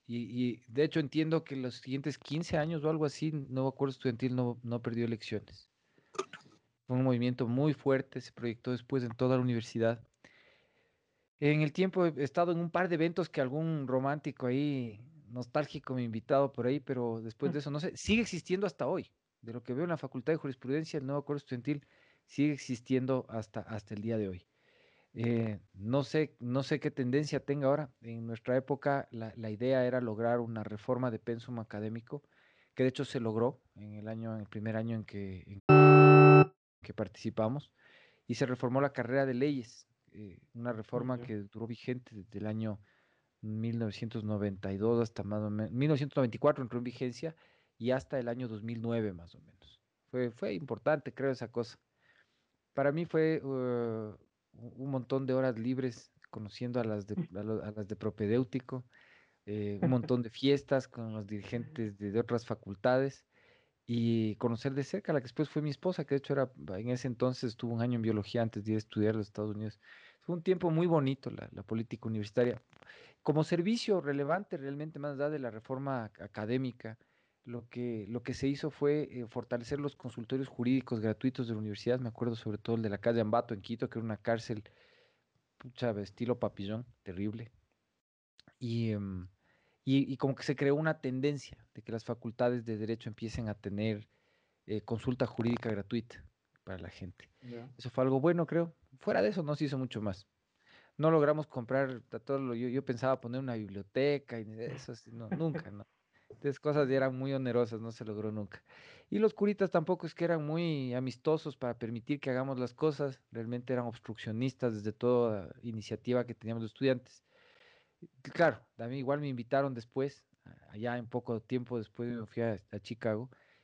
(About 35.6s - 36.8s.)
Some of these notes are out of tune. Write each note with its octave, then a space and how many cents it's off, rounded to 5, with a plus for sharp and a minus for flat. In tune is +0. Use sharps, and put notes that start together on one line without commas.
D3 -5 F#4 +45 E6 +0